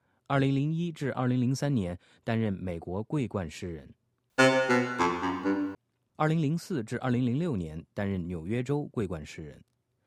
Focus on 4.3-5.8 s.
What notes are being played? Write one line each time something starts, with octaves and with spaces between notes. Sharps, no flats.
C3
B2
F2
F#2
G2